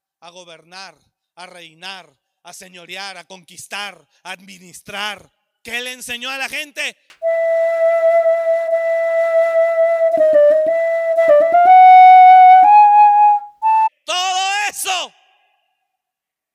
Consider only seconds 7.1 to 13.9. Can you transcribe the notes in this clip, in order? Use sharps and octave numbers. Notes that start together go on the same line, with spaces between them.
E5
E5
E5
D#5
D5
D#5
E5
E5
D5
E5
F5
F#5
G#5
A5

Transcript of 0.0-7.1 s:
a gobernar, a reinar, a señorear, a conquistar, a administrar. ¿Qué le enseñó a la gente?